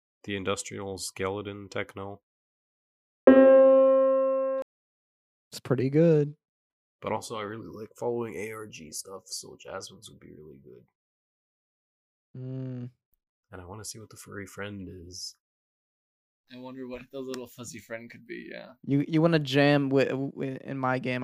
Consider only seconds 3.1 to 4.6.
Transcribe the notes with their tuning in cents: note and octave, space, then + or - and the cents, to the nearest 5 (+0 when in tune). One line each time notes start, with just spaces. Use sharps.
C4 +30